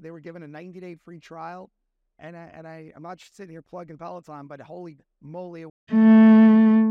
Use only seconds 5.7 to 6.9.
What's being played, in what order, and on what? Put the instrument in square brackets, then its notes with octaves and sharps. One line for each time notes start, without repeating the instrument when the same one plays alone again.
[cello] A3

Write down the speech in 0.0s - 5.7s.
They were given a ninety day free trial, and I, and I I'm not just sitting here plugging Peloton, but holy moly, it